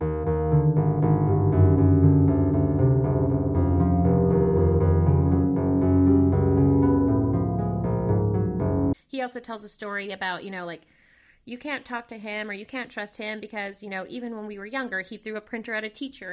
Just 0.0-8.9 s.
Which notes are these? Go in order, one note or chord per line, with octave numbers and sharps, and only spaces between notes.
D#2
D#2
D3
G#1
G#1
G2
F#2
F#2
D3
D2
D2
C3
F#1
F#1
F2
F3
F1
D#2
F2
F2
C#3
F#3
F#1
F#2
G3
C#2
C#3
B3
A2
F3
G#3
A#1
G#2
F#3
F#1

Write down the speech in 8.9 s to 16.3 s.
He also tells a story about, you know, like you can't talk to him or you can't trust him because, you know, even when we were younger, he threw a printer at a teacher.